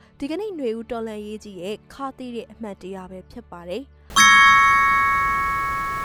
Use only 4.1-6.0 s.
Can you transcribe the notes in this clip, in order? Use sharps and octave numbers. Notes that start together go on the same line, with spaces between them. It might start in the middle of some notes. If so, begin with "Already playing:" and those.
C#6 E6 G#6 A#6 C#7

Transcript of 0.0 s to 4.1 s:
ဒီကနေ့ຫນွေဦးတော်လန်ရေးကြီးရဲ့ခါသီးတဲ့အမှတ်တရပဲဖြစ်ပါတယ်